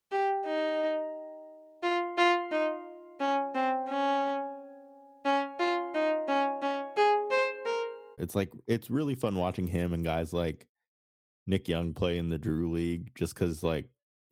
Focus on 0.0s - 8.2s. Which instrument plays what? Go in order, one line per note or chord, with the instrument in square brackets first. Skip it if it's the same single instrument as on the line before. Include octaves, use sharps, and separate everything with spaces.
[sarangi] G4
D#4
F4
F4
D#4
C#4
C4
C#4
C#4
F4
D#4
C#4
C#4
G#4
C5
A#4